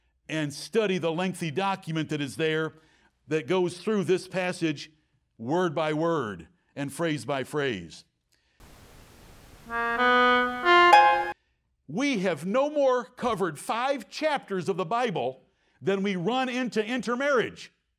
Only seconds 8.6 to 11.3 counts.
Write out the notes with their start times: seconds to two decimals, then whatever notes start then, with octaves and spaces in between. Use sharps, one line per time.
9.68 A#3
9.97 B3
10.65 F4
10.93 C5 G#5